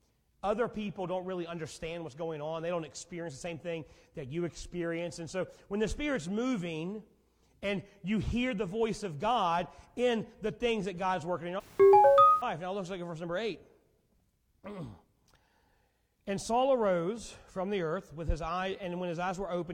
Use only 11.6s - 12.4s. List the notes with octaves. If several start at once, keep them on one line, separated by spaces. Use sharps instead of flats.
G4
G#5
C#5
D#6